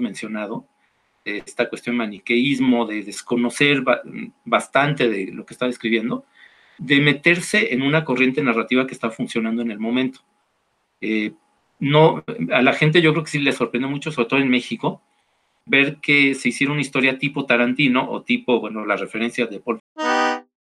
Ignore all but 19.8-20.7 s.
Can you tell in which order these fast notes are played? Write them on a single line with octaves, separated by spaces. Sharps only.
D#4 B3 G4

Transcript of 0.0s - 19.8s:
mencionado, esta cuestión maniqueísmo, de desconocer bastante de lo que está describiendo, de meterse en una corriente narrativa que está funcionando en el momento. Eh, no, a la gente yo creo que sí le sorprende mucho, sobre todo en México, ver que se hiciera una historia tipo Tarantino o tipo, bueno, la referencia de Pulp